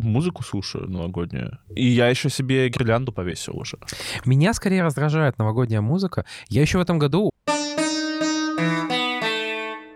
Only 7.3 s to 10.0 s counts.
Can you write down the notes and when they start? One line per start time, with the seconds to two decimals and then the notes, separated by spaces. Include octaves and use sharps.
7.48 D4
7.78 D#4
8.21 D#4
8.58 E3
8.90 B3
9.22 A3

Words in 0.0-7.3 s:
бы музыку слушаю новогоднюю. И я еще себе гирлянду повесил уже. Меня скорее раздражает новогодняя музыка. Я еще в этом году